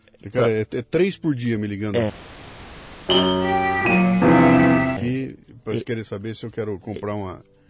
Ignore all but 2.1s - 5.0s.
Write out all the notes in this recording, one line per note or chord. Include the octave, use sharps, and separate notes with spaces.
F#2 F#7 G7
G4
A#2 F#3 D#7
E2 G2 C3 F3 E5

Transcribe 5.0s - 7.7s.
aqui para E- querer saber se eu quero comprar uma